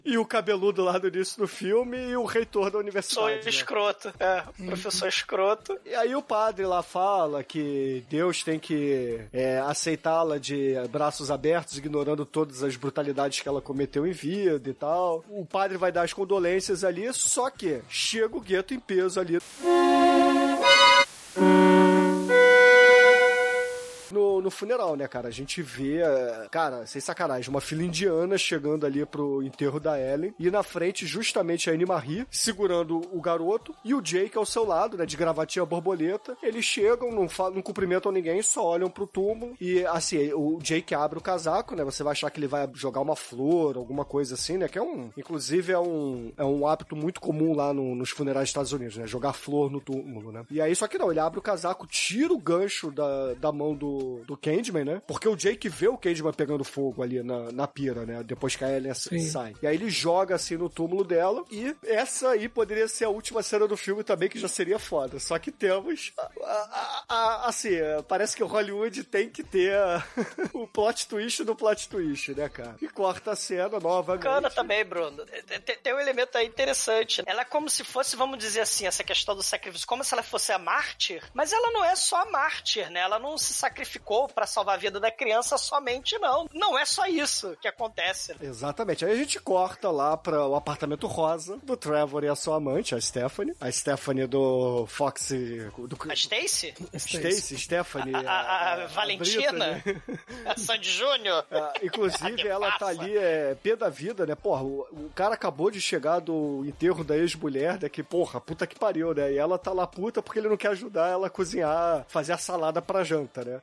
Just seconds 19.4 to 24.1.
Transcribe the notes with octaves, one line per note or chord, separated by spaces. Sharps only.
C#4 F4
C#5 B5 D#6 F#6 C7
F#3 D4
B4 F#5